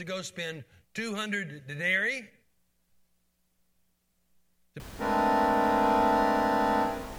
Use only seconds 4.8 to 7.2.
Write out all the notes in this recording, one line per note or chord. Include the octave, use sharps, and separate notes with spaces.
G#3 A3 C4 D4 A#4 B4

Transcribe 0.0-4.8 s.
go spend 200 denarii to